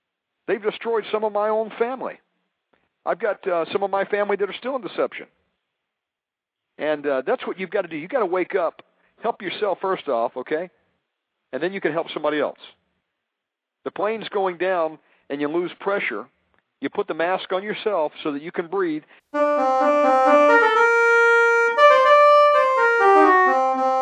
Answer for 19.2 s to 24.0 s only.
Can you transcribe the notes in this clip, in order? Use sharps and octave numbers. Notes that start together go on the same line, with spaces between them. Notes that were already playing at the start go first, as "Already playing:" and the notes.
D4
C4
D4
C4
D4
A#4
A4
A#4
D5
C5
D5
C5
A#4
G4
D#4
F#4
C4
C4